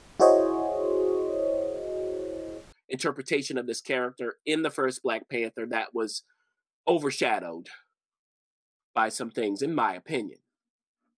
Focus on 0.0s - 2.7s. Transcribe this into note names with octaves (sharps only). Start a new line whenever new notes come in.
E4 F#4 G#4 C5 C#5 D#5